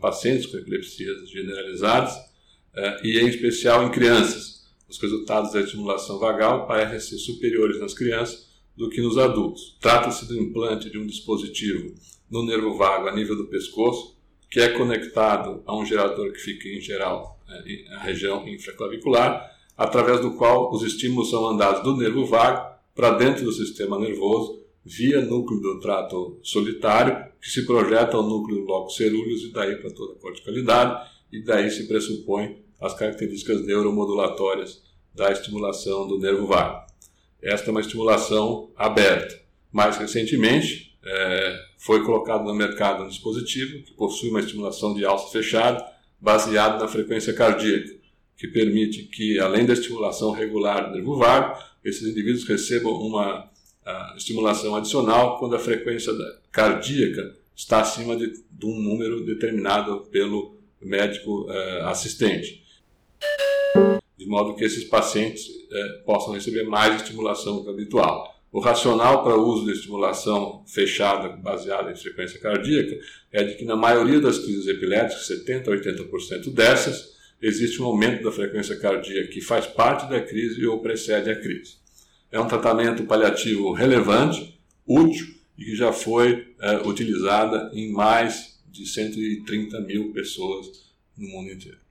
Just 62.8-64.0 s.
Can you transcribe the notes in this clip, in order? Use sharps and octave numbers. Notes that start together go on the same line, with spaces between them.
D5
C#5
G3 A3 G4